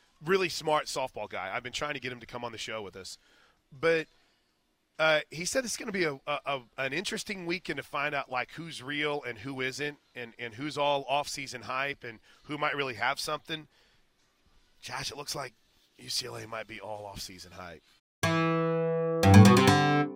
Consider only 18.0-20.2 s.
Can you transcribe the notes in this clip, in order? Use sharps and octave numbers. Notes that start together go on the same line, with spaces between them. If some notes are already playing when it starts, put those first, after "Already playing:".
E3
G2
A2
B2
C3
D3